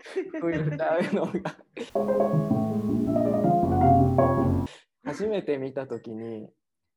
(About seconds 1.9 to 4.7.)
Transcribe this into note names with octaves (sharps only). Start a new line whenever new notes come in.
G#3 C#5
C5
G#3
C#5
E3
A2
G#3
A#1
A#1 E5
D#5
G#3 D5
D#5
F3 F5
F#1
F#5
C3 F5
C3
F2 C#5
F#1